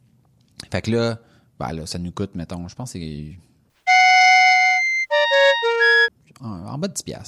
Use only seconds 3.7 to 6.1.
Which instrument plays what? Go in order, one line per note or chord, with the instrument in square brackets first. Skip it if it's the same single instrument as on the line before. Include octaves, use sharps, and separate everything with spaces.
[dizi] F#5 [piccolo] C7
[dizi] D5 [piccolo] A#5
[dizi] C#5
A#4
[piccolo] G#6